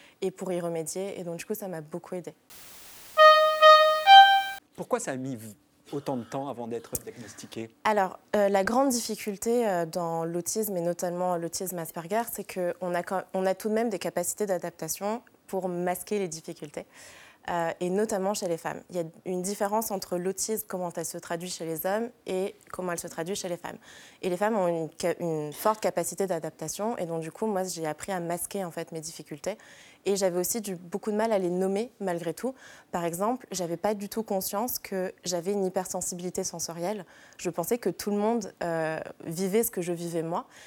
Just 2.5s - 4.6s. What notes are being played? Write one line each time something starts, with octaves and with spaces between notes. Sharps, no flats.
D#5
D#5
G5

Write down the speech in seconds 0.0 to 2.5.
et pour y remédier, et donc du coup, ça m'a beaucoup aidé.